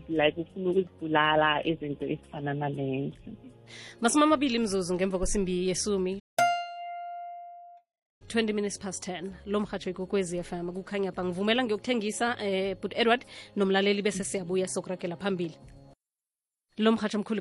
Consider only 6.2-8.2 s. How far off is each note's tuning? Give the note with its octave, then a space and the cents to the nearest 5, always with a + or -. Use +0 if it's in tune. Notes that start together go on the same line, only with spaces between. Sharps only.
F5 +0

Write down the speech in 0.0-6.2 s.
like ufuna ukuzibulala izinto ezifana nalezo. Masumi amabili mzuzu ngemva kwesimbi yesumi